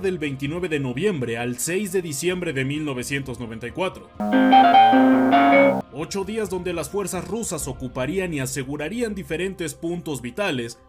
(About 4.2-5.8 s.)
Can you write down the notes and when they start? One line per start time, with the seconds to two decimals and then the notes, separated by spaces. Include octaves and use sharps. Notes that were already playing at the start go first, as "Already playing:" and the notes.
Already playing: G#2
4.33 C4
4.52 A#2 G5
4.63 F5
4.72 A#2 G5
4.92 C4
5.12 A#2
5.32 C#4 F5
5.52 C2 C#5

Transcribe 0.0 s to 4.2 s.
del 29 de noviembre al 6 de diciembre de 1994,